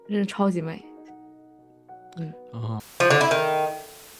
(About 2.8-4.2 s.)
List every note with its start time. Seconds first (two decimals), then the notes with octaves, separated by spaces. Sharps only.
3.00 F3
3.10 D3
3.21 E4
3.31 D#3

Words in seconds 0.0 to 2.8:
真是超级美。嗯啊！